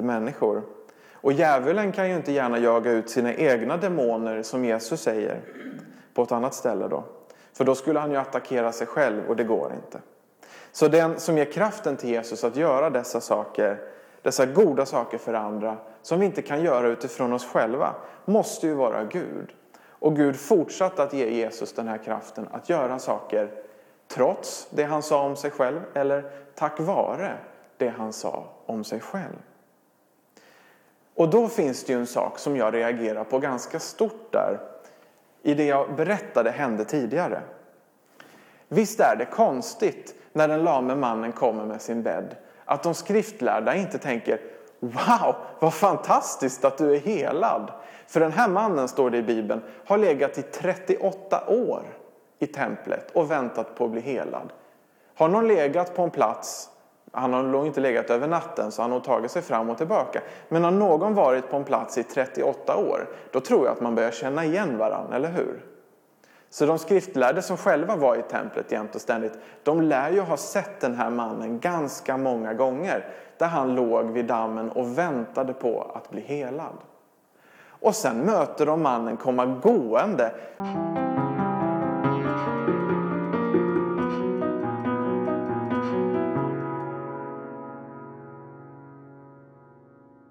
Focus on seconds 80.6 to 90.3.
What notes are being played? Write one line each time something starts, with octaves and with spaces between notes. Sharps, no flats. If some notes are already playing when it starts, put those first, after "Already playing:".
Already playing: G3
E3
C4
C#3
G3
E3
C4
C#3
D4
A#3
F3
F3
D4
A#3
F3
F3
B3
F#3
D#4
A#2
B3
F#3
D#4
A#2
B3
F#3
E4
C#3